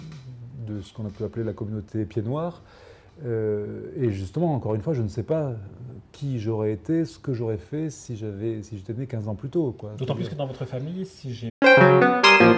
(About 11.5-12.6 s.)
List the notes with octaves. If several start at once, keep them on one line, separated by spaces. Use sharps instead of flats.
C#4 C5 G5
C#3 F#3
B3
G3 A#4 G#5 C6 D#6 E7
A1 F3 A#3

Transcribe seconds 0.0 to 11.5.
de ce qu'on a pu appeler la communauté pied noir. et justement, encore une fois, je ne sais pas qui j'aurais été, ce que j'aurais fait si j'avais, si j'étais né 15 ans plus tôt. D'autant plus que dans votre famille, si j'ai